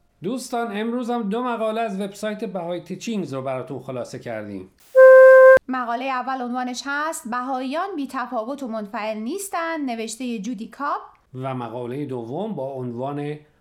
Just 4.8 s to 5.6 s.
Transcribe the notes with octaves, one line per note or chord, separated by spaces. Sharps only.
C5